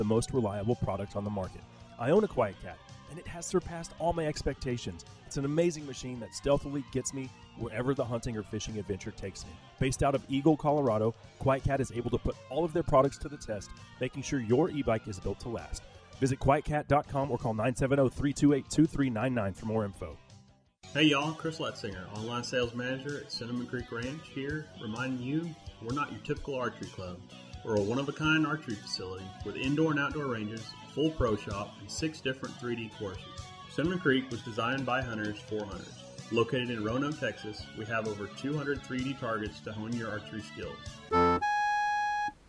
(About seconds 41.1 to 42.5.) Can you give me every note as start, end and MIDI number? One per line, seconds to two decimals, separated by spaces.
41.12 41.36 41
41.12 41.36 69
41.42 42.28 80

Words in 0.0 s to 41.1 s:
most reliable product on the market. I own a QuietKat, and it has surpassed all my expectations. It's an amazing machine that stealthily gets me wherever the hunting or fishing adventure takes me. Based out of Eagle, Colorado, QuietKat is able to put all of their products to the test, making sure your e-bike is built to last. Visit quietkat.com or call 970 328 2399 for more info. Hey y'all, Chris Letzinger, online sales manager at Cinnamon Creek Ranch here, reminding you we're not your typical archery club. We're a one of a kind archery facility with indoor and outdoor ranges, full pro shop, and six different 3D courses. Cinnamon Creek was designed by hunters for hunters. Located in Roanoke, Texas, we have over 200 3D targets to hone your archery skills.